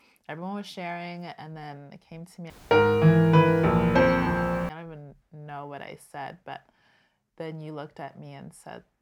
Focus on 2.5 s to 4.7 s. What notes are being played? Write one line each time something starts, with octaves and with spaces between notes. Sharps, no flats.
G#2 A#4
E3
E3 B4
A#1
F2 C5
F2